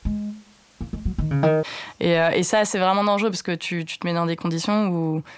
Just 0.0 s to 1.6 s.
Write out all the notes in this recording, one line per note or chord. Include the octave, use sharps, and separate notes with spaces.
G#3
A#3
G#3
F#3
D#3
C#3
D#3